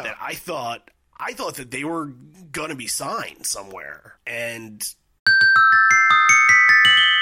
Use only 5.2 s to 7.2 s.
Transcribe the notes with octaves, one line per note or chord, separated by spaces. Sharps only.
G6
G6
E6
A6
C7
D#6
C#7
B6
A6
F#7
G7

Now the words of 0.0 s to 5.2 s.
that I thought I thought that they were gonna be signed somewhere, and